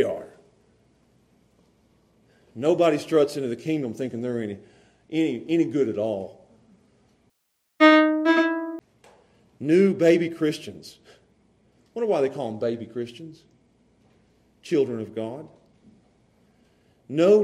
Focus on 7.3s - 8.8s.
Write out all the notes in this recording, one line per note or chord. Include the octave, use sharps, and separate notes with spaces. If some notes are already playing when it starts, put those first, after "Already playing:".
D#4
E4